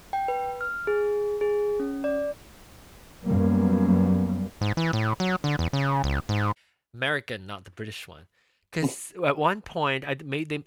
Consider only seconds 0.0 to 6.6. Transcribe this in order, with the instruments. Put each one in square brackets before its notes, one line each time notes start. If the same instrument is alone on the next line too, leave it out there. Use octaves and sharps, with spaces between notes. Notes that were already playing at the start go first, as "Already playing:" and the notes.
[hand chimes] G5
B4
F6
G#4
G#4
C#4
D5
[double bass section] F#2 G3 A#3 B3
[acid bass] G#2
E3
A2
F#3
D3
E2
C#3
C#2
G#2